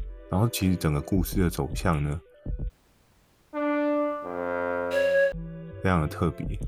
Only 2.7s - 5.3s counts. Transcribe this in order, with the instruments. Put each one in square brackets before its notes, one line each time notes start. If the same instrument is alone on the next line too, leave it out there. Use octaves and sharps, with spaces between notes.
[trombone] D4
F2
[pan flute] C#5